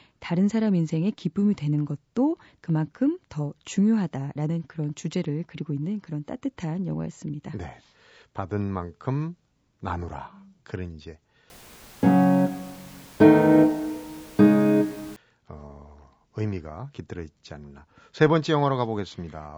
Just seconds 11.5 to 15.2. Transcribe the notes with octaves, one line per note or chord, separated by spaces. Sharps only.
C#3 F#3 C#4
E2 D#3 A3 D#4
C#3 G#3 D#4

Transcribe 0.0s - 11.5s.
다른 사람 인생의 기쁨이 되는 것도 그만큼 더 중요하다라는 그런 주제를 그리고 있는 그런 따뜻한 영화였습니다. 네. 받은 만큼 나누라. 그런 이제